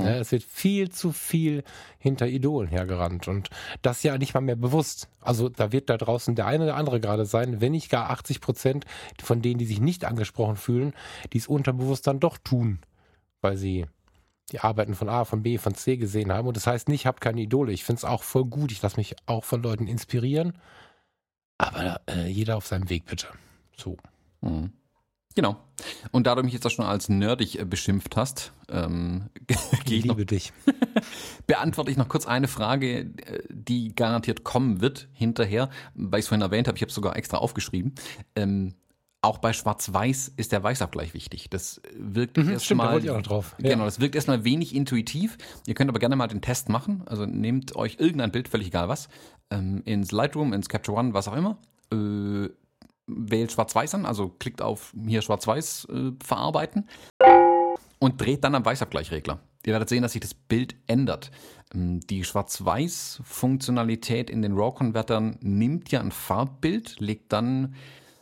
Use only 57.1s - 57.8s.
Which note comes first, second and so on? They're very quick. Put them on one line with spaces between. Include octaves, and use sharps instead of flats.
C5 G5 F4 G#5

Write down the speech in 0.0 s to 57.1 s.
es wird viel zu viel hinter Idolen hergerannt und das ja nicht mal mehr bewusst. Also da wird da draußen der eine oder andere gerade sein, wenn nicht gar 80 Prozent von denen, die sich nicht angesprochen fühlen, die es unterbewusst dann doch tun, weil sie die Arbeiten von A, von B, von C gesehen haben. Und das heißt nicht, ich habe keine Idole. Ich finde es auch voll gut. Ich lasse mich auch von Leuten inspirieren. Aber äh, jeder auf seinem Weg, bitte. So. Mhm. Genau. Und da du mich jetzt auch schon als nerdig äh, beschimpft hast, ähm, ich liebe noch, dich. beantworte ich noch kurz eine Frage, äh, die garantiert kommen wird hinterher, weil ich es vorhin erwähnt habe, ich habe es sogar extra aufgeschrieben. Ähm, auch bei Schwarz-Weiß ist der Weißabgleich wichtig. Das wirkt mhm, erstmal. Da drauf. Ja. Genau, das wirkt erstmal wenig intuitiv. Ihr könnt aber gerne mal den Test machen. Also nehmt euch irgendein Bild, völlig egal was, ähm, ins Lightroom, ins Capture One, was auch immer. Äh, wählt Schwarz-Weiß an, also klickt auf hier Schwarz-Weiß äh, verarbeiten